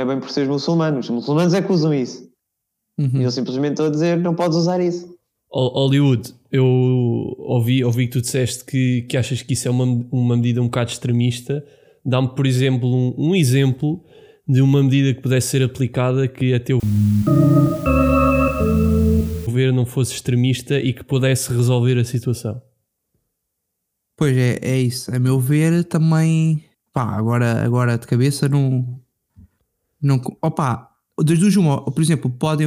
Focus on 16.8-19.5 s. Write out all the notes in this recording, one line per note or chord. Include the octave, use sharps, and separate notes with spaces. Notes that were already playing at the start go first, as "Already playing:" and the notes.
G#2
C#3 E3 D4 D#5
D2 C4 C#5 D#5 E6
E2 A3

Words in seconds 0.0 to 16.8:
bem por seres muçulmanos. Os muçulmanos é que usam isso. Uhum. E eu simplesmente estou a dizer, não podes usar isso. Hol- Hollywood, eu ouvi, ouvi que tu disseste que, que achas que isso é uma, uma medida um bocado extremista. Dá-me, por exemplo, um, um exemplo de uma medida que pudesse ser aplicada que, a teu